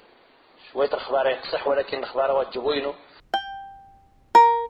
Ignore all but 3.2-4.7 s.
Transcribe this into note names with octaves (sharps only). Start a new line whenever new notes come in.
G5
A#4